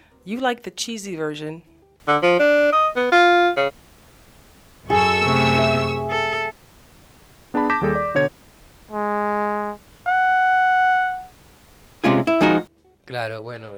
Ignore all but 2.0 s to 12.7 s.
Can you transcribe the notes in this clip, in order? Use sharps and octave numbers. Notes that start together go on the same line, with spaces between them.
D3
F3
D4
D#5
B3
F4
C#3
F#2 G#4 A4 C#6 E6
C3 A3
E5
A4
B3 D4 G#4 A5 B5
A5 D6 G6 A#6 B6 E7
D#2 G3 G#4 A4
D5
B2 D3 C#5 G#6
G#3
F#5
C3 G#3 C#4 F4 G#4
E4
F3 G#3 D#4 F#4 A#4